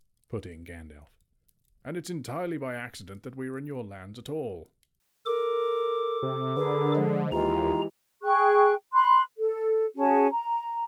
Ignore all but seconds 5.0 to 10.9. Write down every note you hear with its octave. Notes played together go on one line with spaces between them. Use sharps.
A4 A#4 D6
C3
D3 G#4 A#4 B4
F3 G#3
D#2 E3 G#3 F4 G4 A#5
G#4 G5 C#6 F#6
B5 C6 F#6
A4
C#4 F#4 G#4 A5
A#5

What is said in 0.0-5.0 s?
put in Gandalf. And it's entirely by accident that we are in your lands at all.